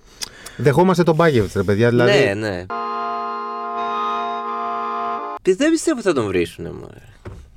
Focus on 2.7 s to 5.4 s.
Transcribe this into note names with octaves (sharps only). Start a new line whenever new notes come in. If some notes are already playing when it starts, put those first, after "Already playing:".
Already playing: A#3 F4 G#4 F6
D#6
D6
D4 F4 G#4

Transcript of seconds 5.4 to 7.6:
Πι- Δεν πιστεύω ότι θα τον βρίσουνε. μωρέ.